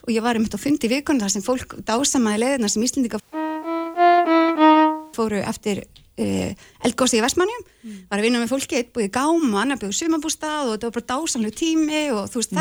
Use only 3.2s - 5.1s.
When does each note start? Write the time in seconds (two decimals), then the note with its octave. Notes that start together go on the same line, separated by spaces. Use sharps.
3.34 D#4
3.64 E4
3.96 F4
4.27 E4
4.57 D#4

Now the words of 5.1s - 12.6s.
fóru eftir uh, eldgósi í Vestmannjum, mm. var að vinna með fólki eitt búið gáman, að búið sumabústað og þetta var bara dásamlu tími og þú veist mm.